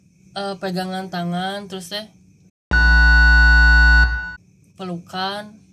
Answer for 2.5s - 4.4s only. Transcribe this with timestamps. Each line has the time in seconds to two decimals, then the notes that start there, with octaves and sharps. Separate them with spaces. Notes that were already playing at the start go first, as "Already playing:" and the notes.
2.71 A#1 F#6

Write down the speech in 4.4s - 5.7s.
pelukan